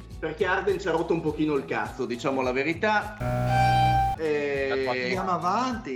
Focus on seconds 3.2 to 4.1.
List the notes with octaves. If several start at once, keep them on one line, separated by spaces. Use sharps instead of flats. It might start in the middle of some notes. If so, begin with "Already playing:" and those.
Already playing: B1 B2
G5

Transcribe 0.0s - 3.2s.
Perché Arden ci ha rotto un pochino il cazzo, diciamo la verità.